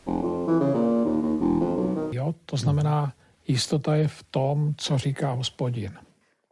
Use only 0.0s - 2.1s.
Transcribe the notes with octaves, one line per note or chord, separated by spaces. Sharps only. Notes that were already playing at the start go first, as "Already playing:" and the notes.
F1
F2
E3
C#3
A#2
D#2
D#2
E1
F2
B1
D#3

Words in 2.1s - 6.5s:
Jo? To znamená, jistota je v tom, co říká hospodin.